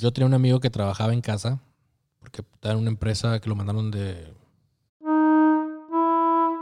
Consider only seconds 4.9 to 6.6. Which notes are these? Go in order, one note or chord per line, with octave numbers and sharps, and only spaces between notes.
D#4
E4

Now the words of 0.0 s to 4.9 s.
yo tenía un amigo que trabajaba en casa, porque estaba en una empresa que lo mandaron de,